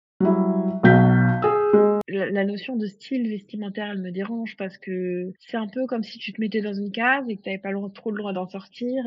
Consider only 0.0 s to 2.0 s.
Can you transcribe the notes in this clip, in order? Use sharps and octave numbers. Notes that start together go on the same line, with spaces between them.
F#3 G3 E4
B1 B2 F#3 G6 B6
G#4 E6
G#3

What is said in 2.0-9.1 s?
La, notion de style vestimentaire, elle me dérange parce que c'est un peu comme si tu te mettais dans une case et que t'avais pas trop le droit d'en sortir